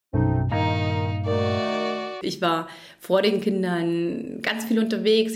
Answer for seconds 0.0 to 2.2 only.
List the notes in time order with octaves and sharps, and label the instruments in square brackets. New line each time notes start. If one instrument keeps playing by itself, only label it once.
[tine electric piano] A#1 F#2 B2 [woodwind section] A3 C4 D#4
[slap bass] G2 A#2 [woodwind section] D#3 [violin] D#4 [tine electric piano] F5 A#5
[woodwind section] D#3 A3 [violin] F#4 D5